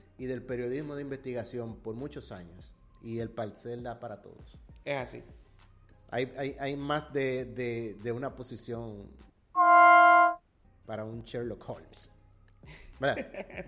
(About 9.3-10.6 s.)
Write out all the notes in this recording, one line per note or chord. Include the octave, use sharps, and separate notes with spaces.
E4 F5 C6